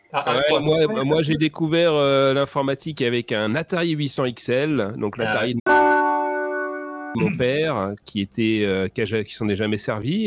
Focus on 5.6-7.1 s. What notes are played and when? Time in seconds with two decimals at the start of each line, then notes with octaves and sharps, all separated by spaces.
5.66 D4 F#4